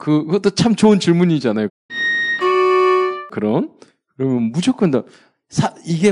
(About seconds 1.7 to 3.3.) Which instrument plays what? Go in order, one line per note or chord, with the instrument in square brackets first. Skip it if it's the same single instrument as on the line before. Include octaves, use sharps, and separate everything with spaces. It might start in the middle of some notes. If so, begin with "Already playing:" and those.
[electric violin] A#6
[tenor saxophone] F#4 [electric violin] D5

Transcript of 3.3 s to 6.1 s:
그런 그러면 무조건 다 사, 이게